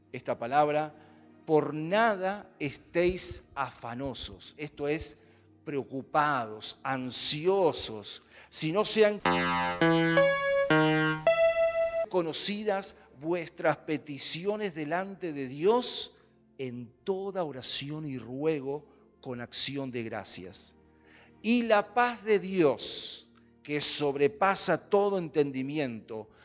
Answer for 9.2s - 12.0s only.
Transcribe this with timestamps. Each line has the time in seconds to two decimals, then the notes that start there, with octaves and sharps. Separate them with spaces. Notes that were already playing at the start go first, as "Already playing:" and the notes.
9.25 F2
9.81 E3
10.17 C#5
10.70 D#3
11.27 E5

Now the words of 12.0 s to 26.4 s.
conocidas vuestras peticiones delante de Dios en toda oración y ruego con acción de gracias. Y la paz de Dios, que sobrepasa todo entendimiento,